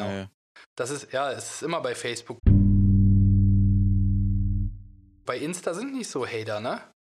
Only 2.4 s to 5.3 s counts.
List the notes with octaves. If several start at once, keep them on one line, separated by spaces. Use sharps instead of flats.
D#1 G2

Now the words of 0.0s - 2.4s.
Ja, ja. Das ist, ja, es ist immer bei Facebook.